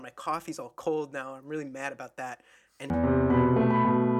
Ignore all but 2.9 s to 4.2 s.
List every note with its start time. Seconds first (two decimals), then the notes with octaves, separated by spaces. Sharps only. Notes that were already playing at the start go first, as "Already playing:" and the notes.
Already playing: E2
3.03 C3
3.30 B2 B5
3.56 A3
3.70 B5
3.84 B2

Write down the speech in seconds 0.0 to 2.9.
my coffee's all cold now. I'm really mad about that. And